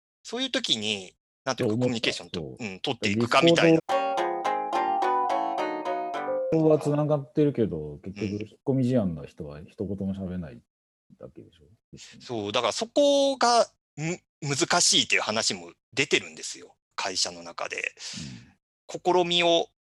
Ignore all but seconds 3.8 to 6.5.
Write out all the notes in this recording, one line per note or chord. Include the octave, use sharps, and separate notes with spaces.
G3 A#3 C#4 G5
F3 G#3 B3
D#3 G#3 C4 G#5
G3 A#3 D4 F4 G5
G5
B3 D4 F#4 B4
F#5
E3 A3 C#4 F5
D3 F#3 A#3 D#4
F#3 B3 D#4 F5
D3 G3 B3
C5